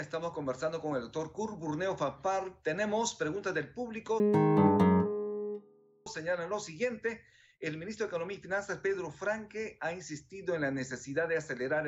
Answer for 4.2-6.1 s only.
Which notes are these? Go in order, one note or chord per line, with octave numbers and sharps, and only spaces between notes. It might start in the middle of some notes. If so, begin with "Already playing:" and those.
Already playing: G#3
D#3
G2
F#2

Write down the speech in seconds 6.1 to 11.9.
Señalan lo siguiente. El ministro de Economía y Finanzas, Pedro Franque, ha insistido en la necesidad de acelerar